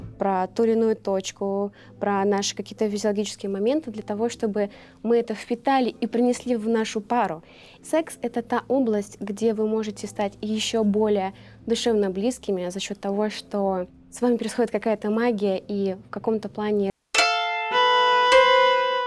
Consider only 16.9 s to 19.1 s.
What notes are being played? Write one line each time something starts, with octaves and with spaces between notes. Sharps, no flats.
A4 F5
B4
C5